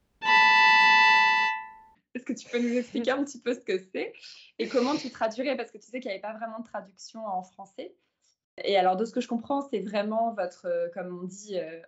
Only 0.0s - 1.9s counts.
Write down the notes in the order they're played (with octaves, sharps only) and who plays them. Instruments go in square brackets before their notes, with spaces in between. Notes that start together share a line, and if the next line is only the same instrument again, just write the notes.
[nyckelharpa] A5 B5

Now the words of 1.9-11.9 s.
Est-ce que tu peux nous expliquer un petit peu ce que c'est? Et comment tu traduirais? Parce que tu sais qu'il n'y avait pas vraiment de traduction en français. Et alors, de ce que je comprends, c'est vraiment votre, euh, comme on dit euh,